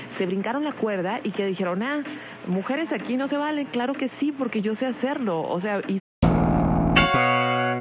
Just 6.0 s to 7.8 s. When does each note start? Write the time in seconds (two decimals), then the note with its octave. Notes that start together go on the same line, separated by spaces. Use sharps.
6.22 E1 A1 D2
6.96 F#4 C#5 F5
7.14 B2